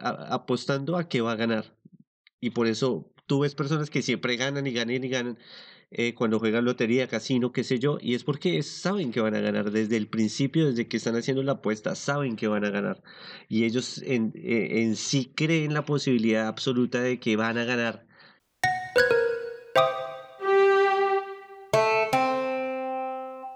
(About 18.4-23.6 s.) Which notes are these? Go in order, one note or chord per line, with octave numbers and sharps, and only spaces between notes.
F#5 A#6
B4 C5 F#6 G#6
A#4
C5 E5 G5 D6 D#6
G4
A3
C4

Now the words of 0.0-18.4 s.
apostando a que va a ganar. Y por eso tú ves personas que siempre ganan y ganan y ganan eh, cuando juegan lotería, casino, qué sé yo, y es porque saben que van a ganar desde el principio, desde que están haciendo la apuesta, saben que van a ganar. Y ellos en, eh, en sí creen la posibilidad absoluta de que van a ganar